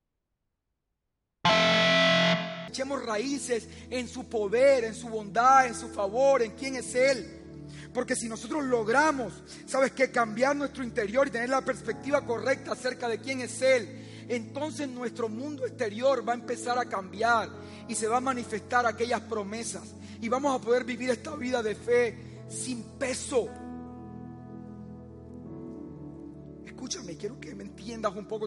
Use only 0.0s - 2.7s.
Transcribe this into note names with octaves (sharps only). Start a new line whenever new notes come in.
F3 E5